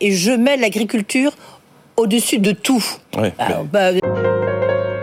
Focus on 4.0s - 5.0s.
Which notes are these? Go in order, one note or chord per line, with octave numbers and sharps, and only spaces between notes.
G#1 G#2 F#3 C5
A#4
C5
C5
C#5
C5
C#5